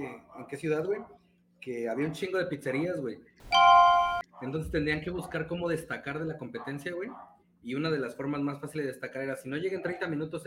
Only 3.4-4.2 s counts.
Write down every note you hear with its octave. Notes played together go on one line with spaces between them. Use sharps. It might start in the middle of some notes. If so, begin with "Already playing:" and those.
F5 G5 C6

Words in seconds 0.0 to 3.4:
en qué ciudad, güey, que había un chingo de pizzerías, güey.